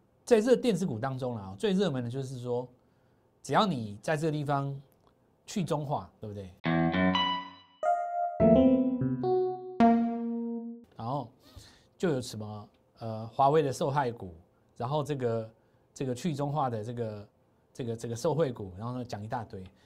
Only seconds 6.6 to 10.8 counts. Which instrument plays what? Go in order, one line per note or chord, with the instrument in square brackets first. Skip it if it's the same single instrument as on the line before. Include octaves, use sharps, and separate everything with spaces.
[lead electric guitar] E2
F#2
B5
[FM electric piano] D#5 F5
[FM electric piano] D#2 F3 A3 [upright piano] A#3 E5
[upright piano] B3 [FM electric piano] C4
[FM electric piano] C3
F#4
[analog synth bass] A#3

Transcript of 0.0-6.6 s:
在热电子股当中啦，最热门的就是说，只要你在这个地方去中化，对不对？